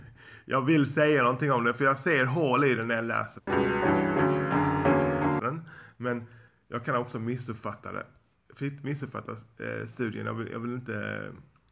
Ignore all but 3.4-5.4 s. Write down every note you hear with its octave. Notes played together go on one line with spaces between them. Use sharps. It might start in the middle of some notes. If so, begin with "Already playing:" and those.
C#2 B2 G3
G2 E3 G3 C#4 F#4
D2 C#3 F#3
F#1 F#2 D3
E2 D3 F#3 A#3 C#4
D3 F#3 A#3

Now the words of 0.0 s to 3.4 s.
jag vill säga någonting om det för jag ser hål i den när jag läser